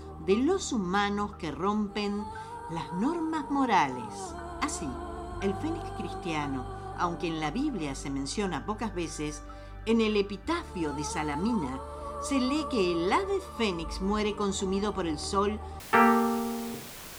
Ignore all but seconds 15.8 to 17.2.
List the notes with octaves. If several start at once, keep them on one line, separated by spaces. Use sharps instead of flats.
A#3 G4 A4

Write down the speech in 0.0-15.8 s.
de los humanos que rompen las normas morales. Así, el fénix cristiano, aunque en la Biblia se menciona pocas veces, en el epitafio de Salamina se lee que el ave fénix muere consumido por el sol